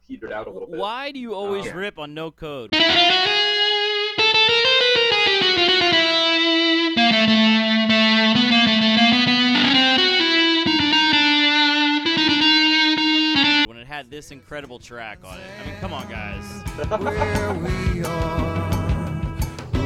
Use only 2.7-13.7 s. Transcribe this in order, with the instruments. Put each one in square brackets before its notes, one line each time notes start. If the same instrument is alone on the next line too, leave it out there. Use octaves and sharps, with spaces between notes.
[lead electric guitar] D#4
E4
F#4
F4
F#4
G#4
A4
A4
A#4
C5
B4
A#4
G#4
G4
F#4
F4
F#4
F4
E4
A#3
A3
A3
A3
B3
A#3
A3
A3
A#3
B3
B3
D4
C#4
C4
F#4
E4
D#4
D4
D#4
D4
E4
D#4
D4
D#4
D#4
C#4
D4